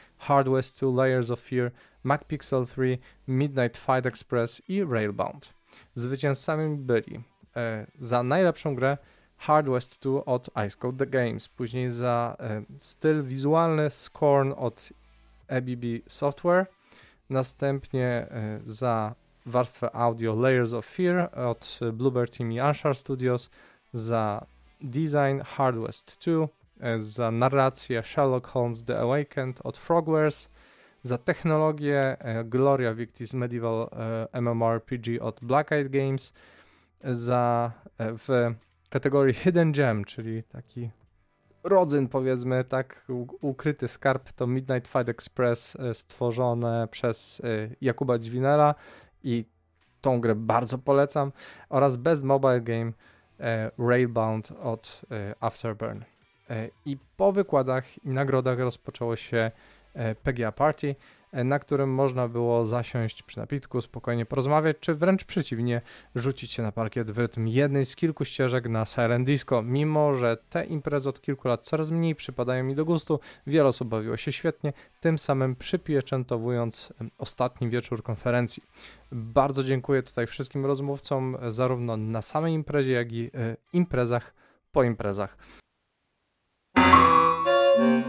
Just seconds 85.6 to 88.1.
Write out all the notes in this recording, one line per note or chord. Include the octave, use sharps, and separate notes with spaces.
F2 F#3
E3 C#6
F4 C#5
C3 A#3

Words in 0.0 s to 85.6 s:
Hard West 2 Layers of Fear, MacPixel 3, Midnight Fight Express i Railbound. Zwycięzcami byli e, za najlepszą grę Hard West 2 od Ice Code The Games, później za e, styl wizualny Scorn od ABB Software, następnie e, za warstwę audio Layers of Fear od Bluebird Team i Unsure Studios, za design Hard West 2, e, za narrację Sherlock Holmes The Awakened od Frogwares, za technologię e, Gloria Victis Medieval e, MMORPG od Black Eyed Games, za e, w kategorii Hidden Gem, czyli taki rodzyn powiedzmy, tak ukryty skarb to Midnight Fight Express stworzone przez Jakuba Dźwinela i tą grę bardzo polecam oraz Best Mobile Game Railbound od Afterburn. I po wykładach i nagrodach rozpoczęło się E, PGA Party, e, na którym można było zasiąść przy napitku, spokojnie porozmawiać, czy wręcz przeciwnie, rzucić się na parkiet w rytm jednej z kilku ścieżek na Silent Disco. Mimo, że te imprezy od kilku lat coraz mniej przypadają mi do gustu, wiele osób bawiło się świetnie, tym samym przypieczętowując ostatni wieczór konferencji. Bardzo dziękuję tutaj wszystkim rozmówcom, zarówno na samej imprezie, jak i e, imprezach po imprezach.